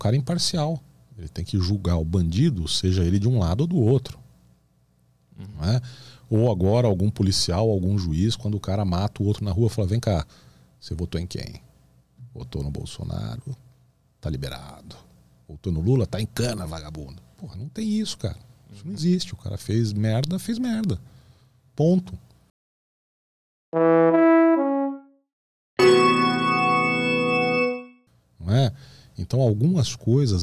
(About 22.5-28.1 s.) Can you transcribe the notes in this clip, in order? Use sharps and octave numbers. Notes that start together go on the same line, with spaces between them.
E3
E4
C#4
A1 C3 B3 F#4 C#6 E7